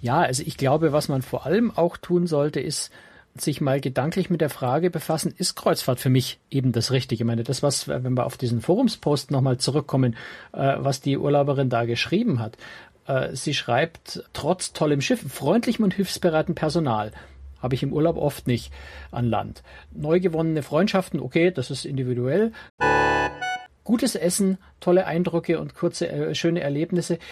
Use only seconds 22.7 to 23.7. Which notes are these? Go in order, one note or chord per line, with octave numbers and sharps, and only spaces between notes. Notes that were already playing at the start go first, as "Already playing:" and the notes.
D2 A2 B4 G#5 A5 F#6
F#5 F#6